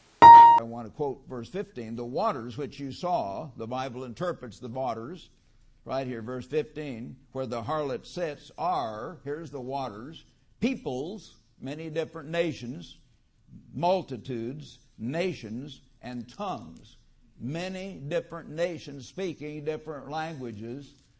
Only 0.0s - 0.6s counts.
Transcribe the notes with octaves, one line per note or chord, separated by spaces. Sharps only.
A#5